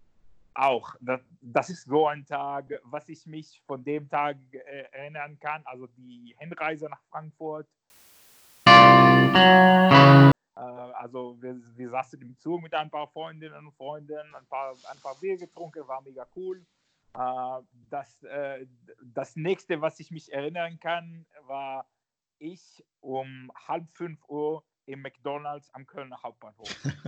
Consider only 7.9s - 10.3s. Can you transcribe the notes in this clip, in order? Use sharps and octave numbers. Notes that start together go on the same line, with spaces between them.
C2 F4 D5
F#3
C#3 E3 B4